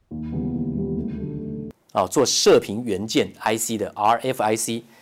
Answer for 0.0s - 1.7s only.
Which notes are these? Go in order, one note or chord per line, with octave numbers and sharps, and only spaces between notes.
D#2
C#3 E3 G3 B3
D#2
C#3 E3 G3 B3
D2
D3 F#3 A3
D2